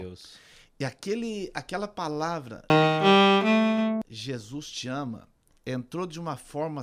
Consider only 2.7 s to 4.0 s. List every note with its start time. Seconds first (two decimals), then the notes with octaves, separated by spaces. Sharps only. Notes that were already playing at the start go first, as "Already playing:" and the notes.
Already playing: D#3
3.02 G3
3.44 A3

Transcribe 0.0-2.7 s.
Deus. E aquele, aquela palavra,